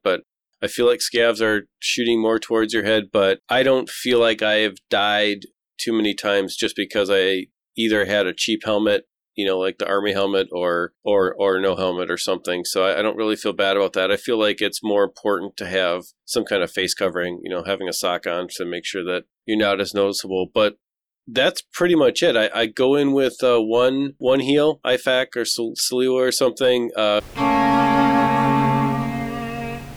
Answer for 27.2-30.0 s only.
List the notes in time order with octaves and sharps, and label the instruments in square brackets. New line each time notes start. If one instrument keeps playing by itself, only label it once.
[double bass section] C#3 [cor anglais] A3 [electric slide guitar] A#3 [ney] C#4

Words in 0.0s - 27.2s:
But I feel like scavs are shooting more towards your head. But I don't feel like I have died too many times just because I either had a cheap helmet, you know, like the army helmet or or or no helmet or something. So I, I, don't really feel bad about that. I feel like it's more important to have some kind of face covering, you know, having a sock on to make sure that you're not as noticeable. But that's pretty much it. I, I go in with uh, one one heal, IFAK or Salewa or something, uh,